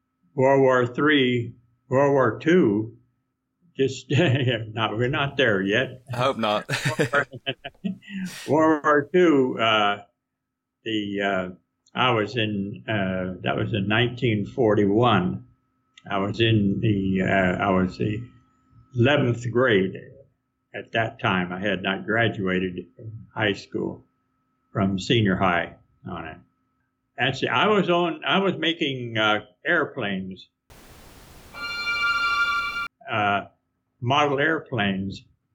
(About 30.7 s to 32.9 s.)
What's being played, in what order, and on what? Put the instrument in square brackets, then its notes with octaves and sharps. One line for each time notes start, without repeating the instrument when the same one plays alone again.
[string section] D6 F6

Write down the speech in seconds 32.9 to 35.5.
uh, model airplanes